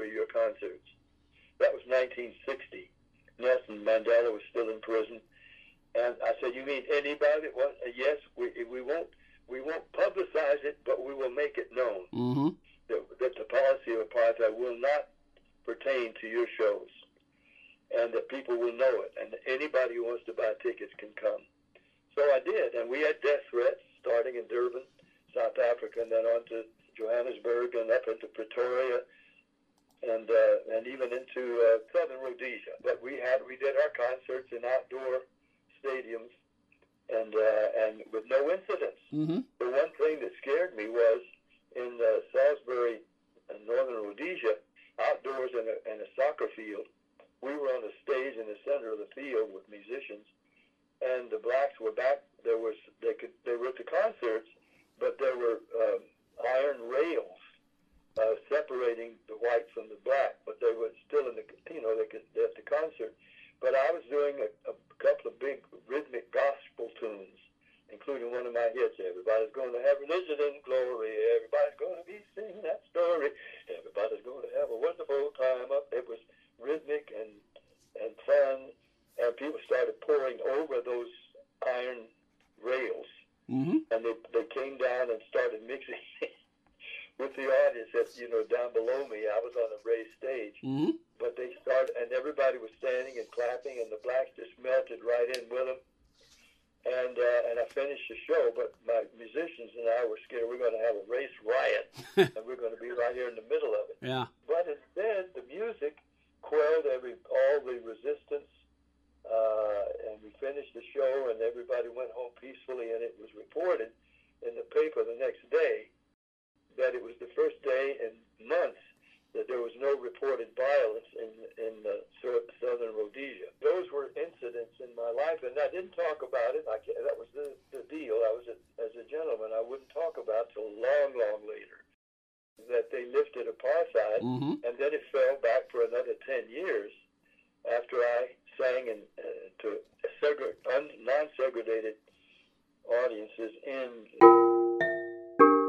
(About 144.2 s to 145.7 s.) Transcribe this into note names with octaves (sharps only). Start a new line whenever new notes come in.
F4 A#4 G5
E5
D4 G4 A#4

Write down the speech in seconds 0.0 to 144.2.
for your concerts. That was 1960. Nelson Mandela was still in prison, and I said, "You mean anybody?" Well, yes, we we won't we won't publicize it, but we will make it known Mm-hmm. that, that the policy of apartheid will not pertain to your shows, and that people will know it, and anybody who wants to buy tickets can come. So I did, and we had death threats starting in Durban, South Africa, and then on to Johannesburg and up into Pretoria, and uh, and even into uh, Southern Rhodesia. But we had we did our concerts in outdoor stadiums, and uh, and with no incidents. Mm-hmm. The one thing that scared me was in uh, Salisbury, in northern Rhodesia, outdoors in a, in a soccer field. We were on a stage in the center of the field with musicians, and the blacks were back. There was they could they were at the concerts, but there were um, iron rails uh, separating the white from the black. But they were still in the you know they could at the concert. But I was doing a, a couple of big rhythmic gospel tunes including one of my hits. Everybody's going to have religion and glory. Everybody's going to be singing that story. Everybody's going to have a wonderful time up. It was rhythmic and and fun, and people started pouring over those iron rails, Mm-hmm. and they they came down and started mixing with the audience. That you know down below me, I was on a raised stage Mm-hmm. but they started, and everybody was standing and clapping, and the blacks just melted right in with them. And uh, and I finished the show, but my musicians and I were scared we're going to have a race riot, and we're going to be right here in the middle of it. Yeah. But instead, the music quelled every all the resistance, uh, and we finished the show, and everybody went home peacefully. And it was reported in the paper the next day that it was the first day in months that there was no reported violence in in uh, southern Rhodesia. Those were incidents in my life, and I didn't talk about it. I that was the, the deal. I was a, as a gentleman. I wouldn't talk about till long, long later that they lifted apartheid, Mm-hmm. and then it fell back for another ten years after I sang in, uh, to segre- un- non-segregated audiences in